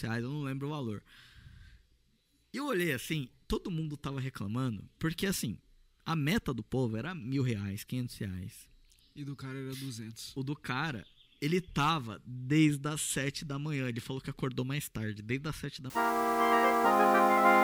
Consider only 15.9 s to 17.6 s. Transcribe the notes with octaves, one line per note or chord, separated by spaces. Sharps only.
A#3 E4 G4 A#4 A#5
C6
A#5
C5 C6
G#3 C4 F4 G#4 A#4 A#5
G#4 G#5
G4 G5
F5
E5
F4 F5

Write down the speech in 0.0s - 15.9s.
reais, eu não lembro o valor. Eu olhei assim, todo mundo tava reclamando, porque assim, a meta do povo era mil reais, 500 reais. E do cara era 200. O do cara, ele tava desde as 7 da manhã. Ele falou que acordou mais tarde, desde as 7 da